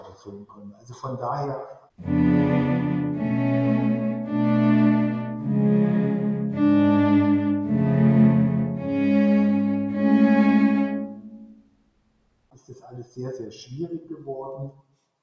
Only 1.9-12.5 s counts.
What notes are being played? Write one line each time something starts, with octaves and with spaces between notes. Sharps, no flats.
F2 C#3 F3 B3 D4
B2 A3 C#4
B2 A3 D4
C#3 F3 G#3
G#2 G#3 D4
F2 C#3 F3 A3
G#2 G#3 C#4
A2 G#3 C#4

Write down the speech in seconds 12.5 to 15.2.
ist das alles sehr, sehr schwierig geworden.